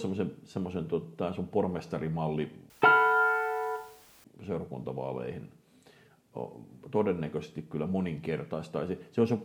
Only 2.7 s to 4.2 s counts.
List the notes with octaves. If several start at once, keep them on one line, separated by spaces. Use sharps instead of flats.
A4 F#5 B5 F6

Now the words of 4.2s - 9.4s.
seurakuntavaaleihin todennäköisesti kyllä moninkertaistaisi. Se, olisi,